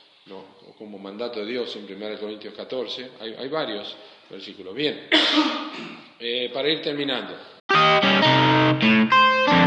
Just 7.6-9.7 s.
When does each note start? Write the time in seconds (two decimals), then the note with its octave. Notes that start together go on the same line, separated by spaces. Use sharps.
7.70 G4 D#5
8.03 G3 C#4
8.22 C3 D#4
8.83 A2
9.12 C5
9.47 F2 D4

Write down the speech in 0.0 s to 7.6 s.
no, o como mandato de Dios en 1 Corintios 14, hay, varios versículos. Bien, eh, para ir terminando,